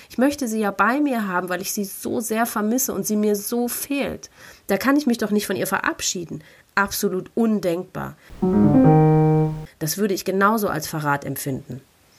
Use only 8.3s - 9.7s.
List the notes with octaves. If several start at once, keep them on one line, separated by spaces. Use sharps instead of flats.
F#3
G#2
D3
C4
D#3